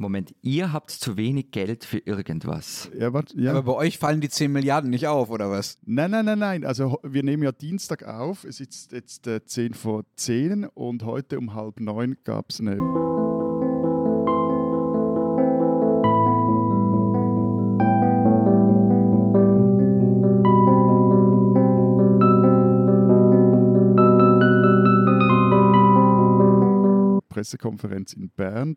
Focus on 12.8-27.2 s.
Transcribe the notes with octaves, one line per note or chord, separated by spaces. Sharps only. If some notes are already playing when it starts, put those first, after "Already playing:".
Already playing: E3 C4 C6
E3
A3
E3
C4
E3
A3
E3 C6
C4
E3
A3
E3
C4
E3
A3
A2 B5
B3
A2
G3
A2
B3
A2
G3
A2 G5
B3
A2
G3
A2
B3
A2
G3
B2
C4
B2
G3
B2 B5
C4
B2
G3
B2
C4
B2
G3
B2 E6
C4
B2
G3
B2
C4
B2
G3
B2 E6
C4 E6
B2 F#6
G3 E6
B2 E6
C4 D#6
D#6
B2 C6
G3 B5
B2 B5
C4
B2
G3
B3
G3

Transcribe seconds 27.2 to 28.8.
Pressekonferenz in Bern.